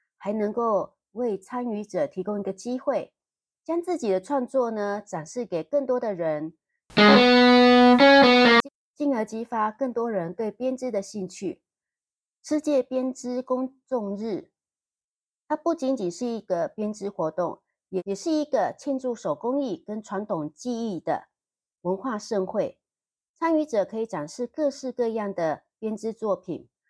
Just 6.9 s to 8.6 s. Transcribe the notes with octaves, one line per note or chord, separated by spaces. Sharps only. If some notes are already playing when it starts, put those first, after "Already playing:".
G#3
C#4
B3
C#4
B3
A#3